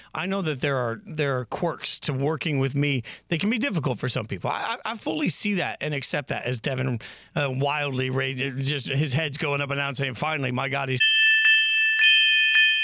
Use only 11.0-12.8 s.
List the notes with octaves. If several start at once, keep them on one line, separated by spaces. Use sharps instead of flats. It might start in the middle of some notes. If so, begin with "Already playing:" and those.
Already playing: A6 E7 G7
A6 E7 G7
A6 D#7 G7
A6 D#7 G7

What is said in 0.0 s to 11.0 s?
I know that there are there are quirks to working with me that can be difficult for some people. I, I fully see that and accept that. As Devin uh, wildly raged, just his head's going up and down, saying, "Finally, my God, he's